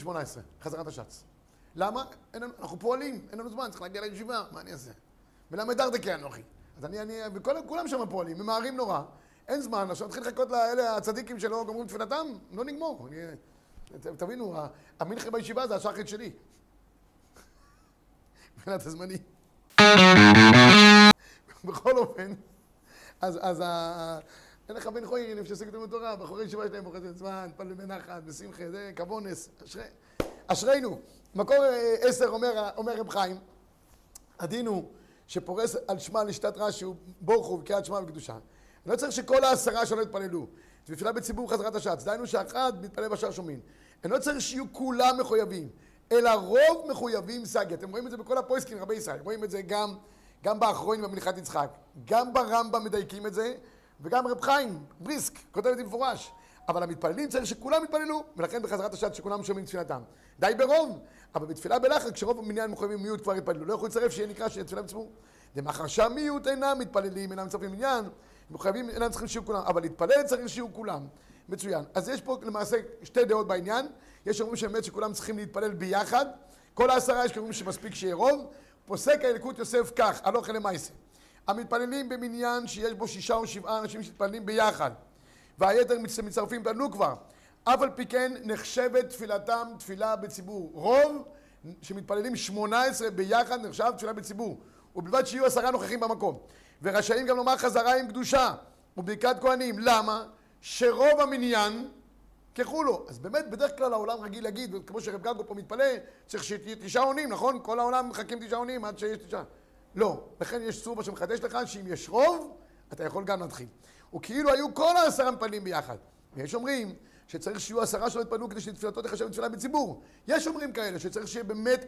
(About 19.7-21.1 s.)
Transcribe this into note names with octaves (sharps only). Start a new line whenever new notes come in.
G#3
F#3
G#2
A2
B2
F#3
G#3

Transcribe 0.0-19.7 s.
18, חזרת השץ. למה? אנחנו פועלים, אין לנו זמן, צריך להגיע לישיבה, מה אני אעשה? ולמה דרדקי אנוכי? אז אני, אני, וכולם שם פועלים, ממהרים נורא, אין זמן, עכשיו נתחיל לחכות לאלה הצדיקים שלא גומרים תפילתם, לא נגמור. אני, תבינו, המנחה בישיבה זה השחית שלי. מבחינת הזמני.